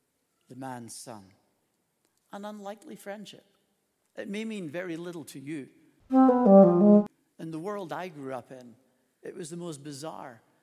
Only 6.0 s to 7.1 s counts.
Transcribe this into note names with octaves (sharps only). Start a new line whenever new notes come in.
C4
B3
G3
F3
G#3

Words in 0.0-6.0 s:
the man's son. An unlikely friendship. It may mean very little to you.